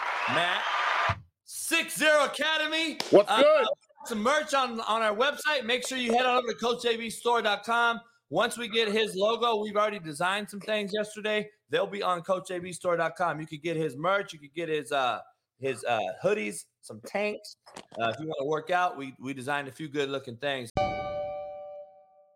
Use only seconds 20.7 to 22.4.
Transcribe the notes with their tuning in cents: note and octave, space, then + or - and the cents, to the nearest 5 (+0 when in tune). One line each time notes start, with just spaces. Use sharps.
D5 +0 F#5 +40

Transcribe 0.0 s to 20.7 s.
Matt, Six Zero Academy. What's uh, good? Some merch on, on our website. Make sure you head on over to CoachJBStore.com. Once we get his logo, we've already designed some things yesterday. They'll be on CoachJBStore.com. You could get his merch. You could get his uh, his uh, hoodies, some tanks. Uh, if you want to work out, we we designed a few good looking things,